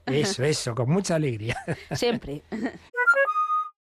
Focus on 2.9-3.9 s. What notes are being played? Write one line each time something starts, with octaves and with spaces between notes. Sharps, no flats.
B4
F6
C#5
D#6